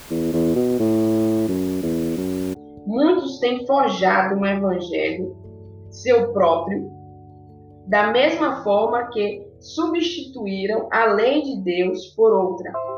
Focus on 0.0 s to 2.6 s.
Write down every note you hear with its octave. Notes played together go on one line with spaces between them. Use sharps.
E2
E2
B2
A2
F#2
E2
F#2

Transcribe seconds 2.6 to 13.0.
Muitos têm forjado um evangelho seu próprio, da mesma forma que substituíram a lei de Deus por outra,